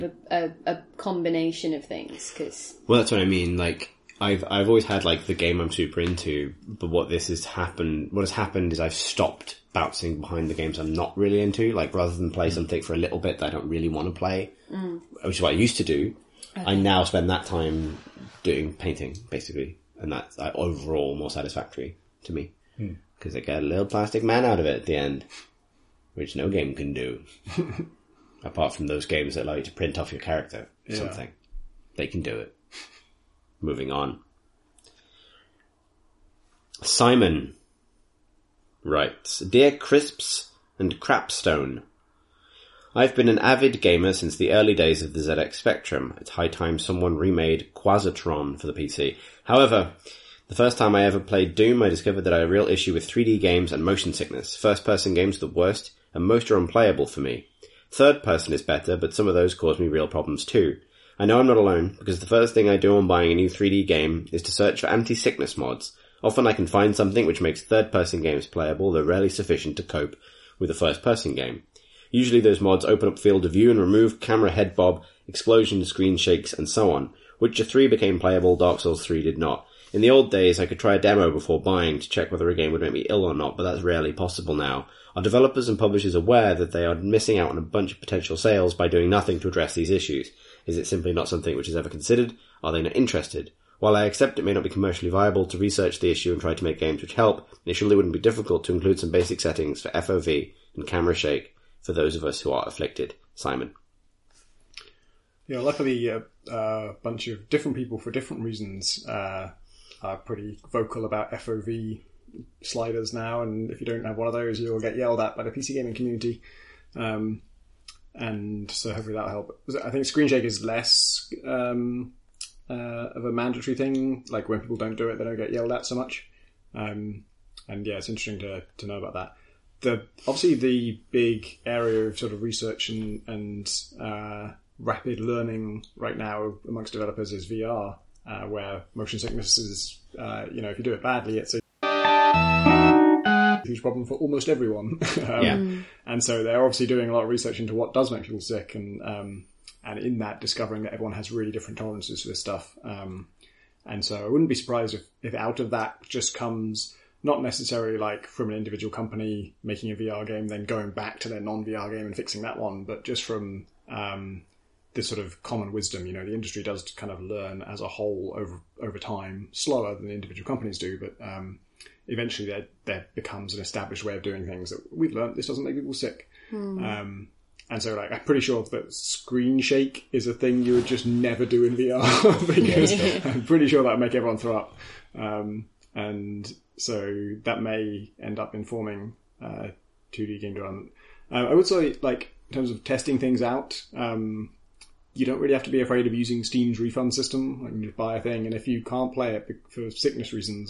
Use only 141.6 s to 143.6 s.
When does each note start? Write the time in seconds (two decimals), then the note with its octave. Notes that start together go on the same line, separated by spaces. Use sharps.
141.83 D4 G4 D#5
142.05 A5
142.34 E2 E5 E6
142.66 D4 D#4 F#4
143.25 G#3 F#5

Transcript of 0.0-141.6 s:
of a, a, a combination of things because Well, that's what I mean. Like, I've I've always had like the game I'm super into, but what this has happened, what has happened is I've stopped bouncing behind the games I'm not really into. Like, rather than play hmm. something for a little bit that I don't really want to play, hmm. which is what I used to do. I now spend that time doing painting, basically, and that's uh, overall more satisfactory to me hmm. because I get a little plastic man out of it at the end, which no game can do. Apart from those games that allow you to print off your character or Yeah. something. They can do it. Moving on. Simon writes, Dear Crisps and Crapstone, I've been an avid gamer since the early days of the ZX Spectrum. It's high time someone remade Quazatron for the PC. However, the first time I ever played Doom, I discovered that I had a real issue with 3D games and motion sickness. First person games are the worst, and most are unplayable for me. Third person is better, but some of those cause me real problems too. I know I'm not alone, because the first thing I do on buying a new 3D game is to search for anti-sickness mods. Often I can find something which makes third person games playable, though rarely sufficient to cope with a first person game. Usually those mods open up field of view and remove camera head bob, explosion screen shakes, and so on. Witcher 3 became playable, Dark Souls 3 did not. In the old days, I could try a demo before buying to check whether a game would make me ill or not, but that's rarely possible now. Are developers and publishers aware that they are missing out on a bunch of potential sales by doing nothing to address these issues? Is it simply not something which is ever considered? Are they not interested? While I accept it may not be commercially viable to research the issue and try to make games which help, it surely wouldn't be difficult to include some basic settings for FOV and camera shake for those of us who are afflicted. Simon. Yeah, luckily a uh, bunch of different people for different reasons uh, are pretty vocal about FOV sliders now, and if you don't have one of those, you'll get yelled at by the PC gaming community. Um, and so hopefully that'll help. I think screen shake is less um, uh, of a mandatory thing. Like when people don't do it, they don't get yelled at so much. Um, and yeah, it's interesting to, to know about that. The obviously the big area of sort of research and and uh, rapid learning right now amongst developers is VR, uh, where motion sickness is, uh, you know, if you do it badly, it's a